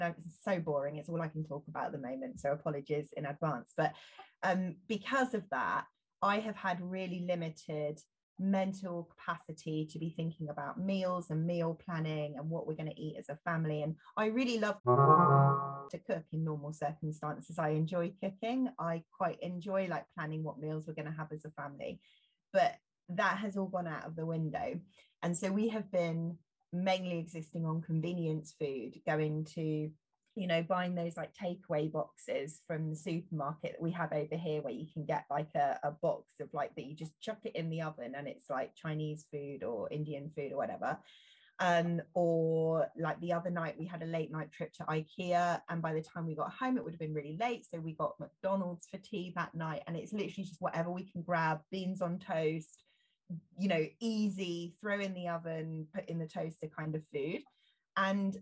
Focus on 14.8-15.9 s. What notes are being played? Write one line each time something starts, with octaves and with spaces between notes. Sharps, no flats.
B2
C#3
D#3
F3
C#3